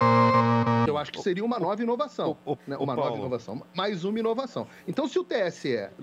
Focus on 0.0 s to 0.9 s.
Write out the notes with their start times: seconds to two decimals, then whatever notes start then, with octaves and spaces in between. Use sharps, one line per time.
0.01 A#2 C5
0.34 A#2
0.66 A#2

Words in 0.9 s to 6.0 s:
Eu acho que seria uma nova inovação. né? Uma nova inovação. Mais uma inovação. Então, se o TSE.